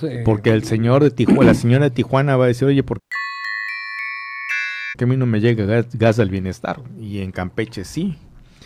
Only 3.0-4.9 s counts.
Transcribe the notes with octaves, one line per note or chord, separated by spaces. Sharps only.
C#6 A6 B6
A#6
D7
C#7
F#6 G#6 A6 C7 D7 E7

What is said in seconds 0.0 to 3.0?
Eh, Porque el señor de Tijuana, la señora de Tijuana va a decir, oye, ¿por